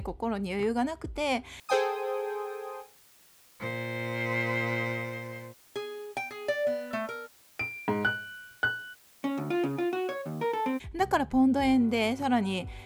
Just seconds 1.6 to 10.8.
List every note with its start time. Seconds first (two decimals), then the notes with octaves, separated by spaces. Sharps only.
1.69 G#4 A4 C5 G5 G#5 D#6
3.60 A#2 C5
5.76 G#4
6.17 G5
6.31 G#4
6.48 D5
6.67 B3
6.93 A3
7.09 A#4
7.59 D7
7.88 G#2
8.05 F#6
8.63 F#6
9.24 C#4
9.37 D2
9.50 F4
9.64 C#3
9.78 F4
9.93 F#4
10.09 C#5
10.26 D#2
10.41 A#4
10.53 A4
10.66 C4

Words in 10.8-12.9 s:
だからポンド円でさらに